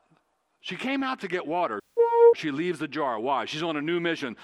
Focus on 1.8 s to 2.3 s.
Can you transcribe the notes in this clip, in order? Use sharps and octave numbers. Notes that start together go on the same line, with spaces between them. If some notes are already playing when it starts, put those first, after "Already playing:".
A#4